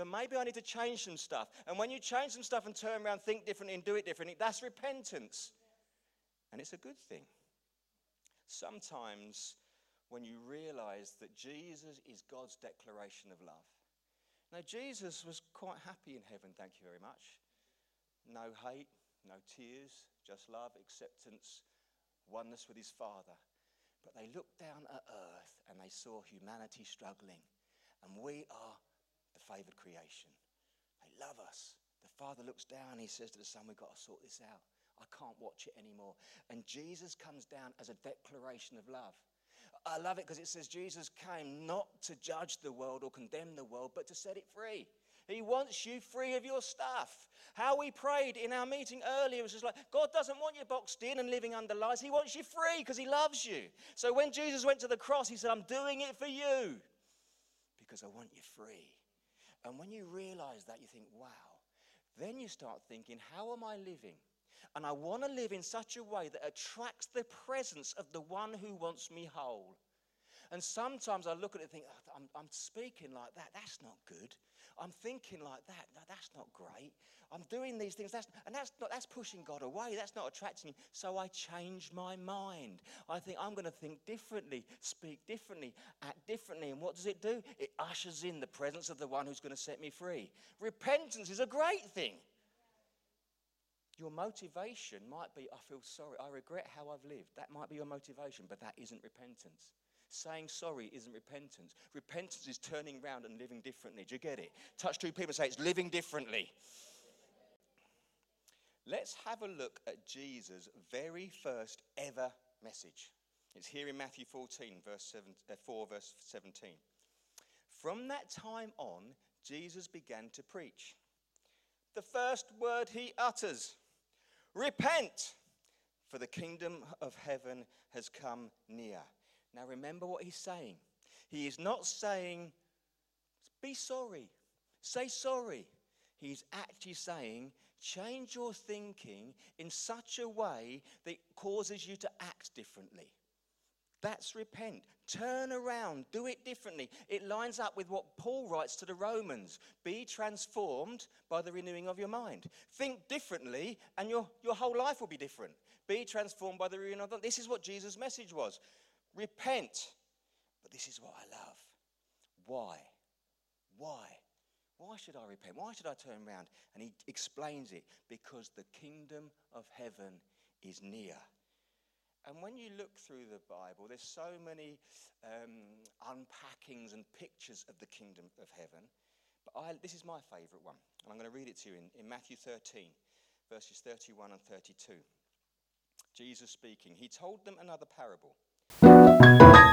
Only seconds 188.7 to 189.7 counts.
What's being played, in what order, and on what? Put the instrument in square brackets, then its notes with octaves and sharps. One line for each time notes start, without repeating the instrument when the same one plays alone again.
[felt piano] F3 B3 D4 F#4
E5
B2 G#6
F1 D#2 A#2 E4 B4 B5
A5 D#6 G#6 A#6